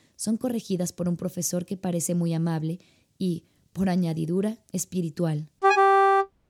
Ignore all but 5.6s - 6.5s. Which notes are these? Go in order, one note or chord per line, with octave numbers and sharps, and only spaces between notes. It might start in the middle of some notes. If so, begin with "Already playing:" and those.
G4
G#5
G4